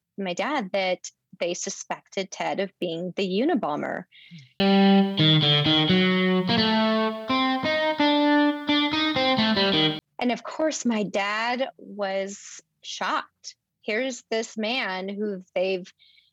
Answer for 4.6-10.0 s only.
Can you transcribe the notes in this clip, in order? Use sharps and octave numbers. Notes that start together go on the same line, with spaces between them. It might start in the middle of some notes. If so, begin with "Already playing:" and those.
Already playing: G3
D#3
D3
D#3
F#3
A#3
A3
C4
D#4
D4
D4
D#4
C4
A3
G3
D#3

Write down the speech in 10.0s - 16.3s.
And of course, my dad was shocked. Here's this man who they've